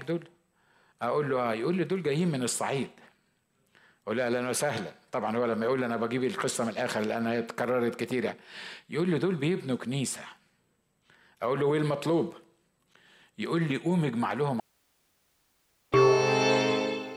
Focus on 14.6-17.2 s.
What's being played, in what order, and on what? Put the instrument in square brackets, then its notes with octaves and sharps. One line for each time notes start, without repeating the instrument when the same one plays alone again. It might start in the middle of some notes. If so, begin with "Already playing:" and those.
[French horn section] G#2 C4 [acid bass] C3 [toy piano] G4 [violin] A4